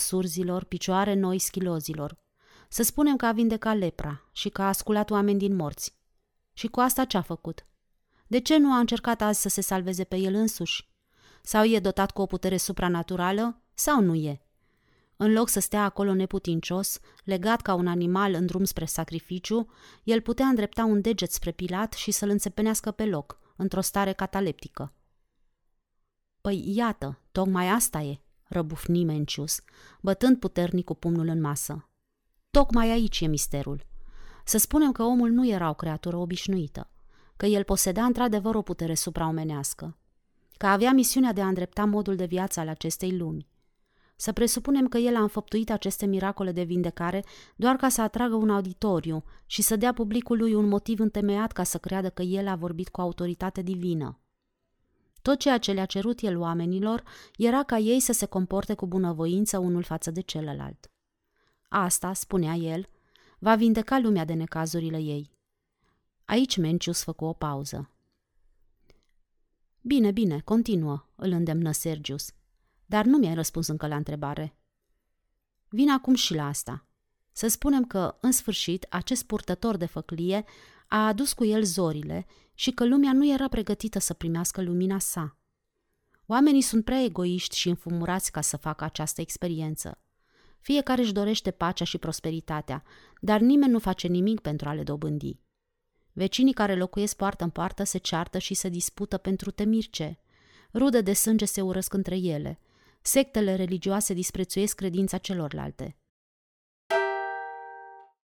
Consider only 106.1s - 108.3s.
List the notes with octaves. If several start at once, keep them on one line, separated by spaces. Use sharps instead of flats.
G4 A#4 E5